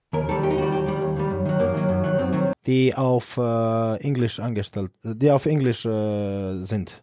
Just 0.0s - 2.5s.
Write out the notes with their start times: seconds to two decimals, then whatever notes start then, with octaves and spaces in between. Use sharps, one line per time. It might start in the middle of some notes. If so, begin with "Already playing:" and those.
0.13 D#2 A#4
0.29 D#3 G3 A4
0.43 D#2 G4
0.51 D#4
0.58 D#3 G3 F#4
0.72 D#2 G4
0.86 D#3 G3
1.02 D#2
1.16 D#3 G3
1.30 F#2
1.45 D#3 F#3
1.60 F#2 A#3
1.74 D#3 F#3
1.89 F#2
2.04 D#3 F#3
2.18 F#2 C4
2.33 D#3 F#3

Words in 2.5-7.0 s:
die auf äh, Englisch angestellt, die auf Englisch äh, sind.